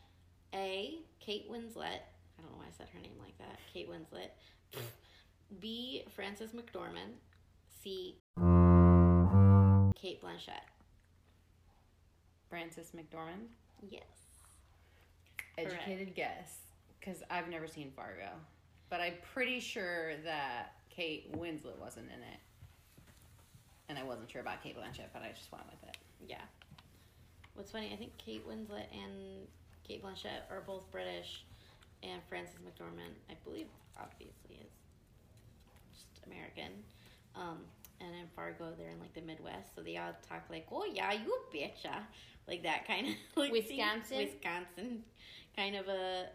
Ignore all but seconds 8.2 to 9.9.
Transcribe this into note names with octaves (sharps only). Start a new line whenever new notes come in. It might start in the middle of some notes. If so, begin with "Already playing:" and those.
F2
G2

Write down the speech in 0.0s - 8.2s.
A. Kate Winslet. I don't know why I said her name like that. Kate Winslet. B. Frances McDormand. C.